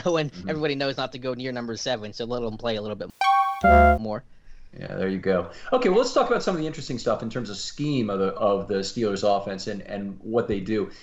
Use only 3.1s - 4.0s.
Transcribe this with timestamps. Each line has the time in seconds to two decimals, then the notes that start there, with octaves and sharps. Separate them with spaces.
3.21 G5 C#6
3.64 D2 G3 F5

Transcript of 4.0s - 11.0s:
more. Yeah, there you go. Okay, well, let's talk about some of the interesting stuff in terms of scheme of the of the Steelers' offense and, and what they do.